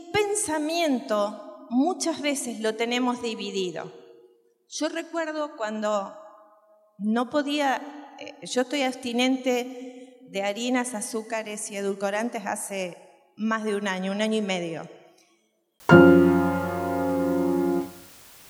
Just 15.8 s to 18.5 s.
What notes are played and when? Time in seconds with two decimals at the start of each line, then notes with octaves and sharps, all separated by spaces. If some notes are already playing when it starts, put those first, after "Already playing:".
15.89 F#2 F3 F6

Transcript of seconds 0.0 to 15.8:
pensamiento muchas veces lo tenemos dividido. Yo recuerdo cuando no podía, eh, yo estoy abstinente de harinas, azúcares y edulcorantes hace más de un año, un año y medio.